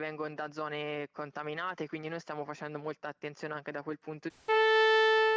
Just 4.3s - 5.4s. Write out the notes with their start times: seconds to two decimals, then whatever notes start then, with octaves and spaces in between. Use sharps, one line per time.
4.50 A4